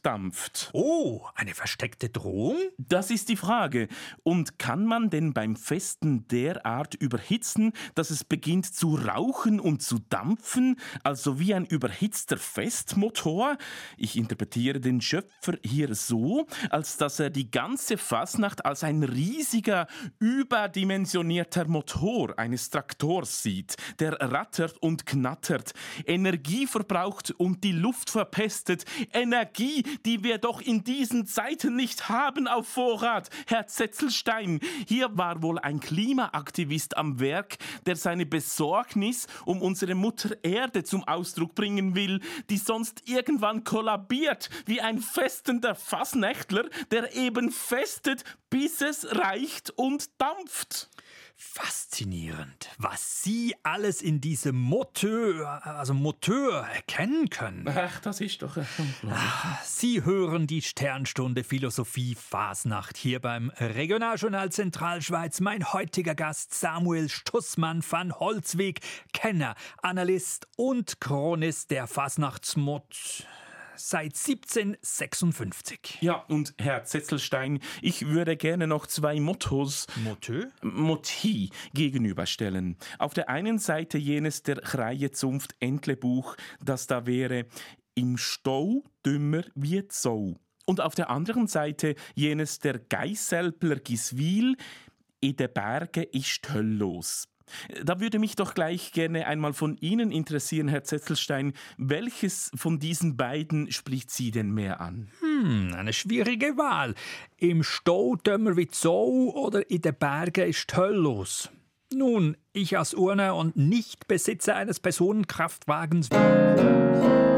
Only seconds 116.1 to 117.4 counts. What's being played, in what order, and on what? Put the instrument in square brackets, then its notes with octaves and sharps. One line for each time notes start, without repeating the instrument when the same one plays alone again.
[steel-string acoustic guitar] D3 F3 G#3 C4
E2 C#3 F#3 A#3
D#2 D#3 G#3 C4 E4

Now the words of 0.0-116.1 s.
dampft? Oh, eine versteckte Drohung? Das ist die Frage. Und kann man denn beim Festen derart überhitzen, dass es beginnt zu rauchen und zu dampfen, also wie ein überhitzter Festmotor? Ich interpretiere den Schöpfer hier so, als dass er die ganze Fasnacht als ein riesiges riesiger, überdimensionierter Motor eines Traktors sieht, der rattert und knattert, Energie verbraucht und die Luft verpestet, Energie, die wir doch in diesen Zeiten nicht haben auf Vorrat. Herr Zetzelstein, hier war wohl ein Klimaaktivist am Werk, der seine Besorgnis um unsere Mutter Erde zum Ausdruck bringen will, die sonst irgendwann kollabiert wie ein festender Fassnächtler, der eben festet, bis es reicht und dampft. Faszinierend, was Sie alles in diesem Moteur, also Moteur erkennen können. Ach, das ist doch Ach, Sie hören die Sternstunde Philosophie Fasnacht hier beim Regionaljournal Zentralschweiz. Mein heutiger Gast Samuel Stussmann van Holzweg, Kenner, Analyst und Chronist der Fasnachtsmod seit 1756. Ja, und Herr Zetzelstein, ich würde gerne noch zwei Mottos Motto? Motti gegenüberstellen. Auf der einen Seite jenes der Kreie-Zunft Entlebuch, das da wäre im Stau dümmer wie Zau. Und auf der anderen Seite jenes der Geisselpler Giswil, in den Bergen ist Höll los. Da würde mich doch gleich gerne einmal von Ihnen interessieren, Herr Zettelstein, welches von diesen beiden spricht Sie denn mehr an? Hm, eine schwierige Wahl. Im Stau dömmer wie Zoo oder in den Bergen ist Höll los. Nun, ich als Urner und Nichtbesitzer eines Personenkraftwagens